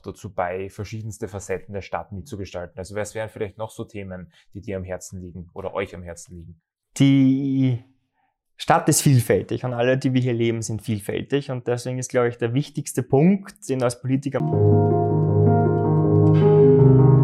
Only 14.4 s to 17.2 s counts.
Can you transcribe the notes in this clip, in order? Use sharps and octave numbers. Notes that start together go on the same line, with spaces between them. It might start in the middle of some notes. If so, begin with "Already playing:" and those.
Already playing: D#3 A#3 F4
G#2
A#3
F4
D#3
G#2
A#3
F4
D#3
G#2
D#3
G#3
C3
C2
D#3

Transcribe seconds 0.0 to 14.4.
dazu bei, verschiedenste Facetten der Stadt mitzugestalten? Also was wären vielleicht noch so Themen, die dir am Herzen liegen oder euch am Herzen liegen? Die Stadt ist vielfältig und alle, die wir hier leben, sind vielfältig. Und deswegen ist, glaube ich, der wichtigste Punkt, den du als Politiker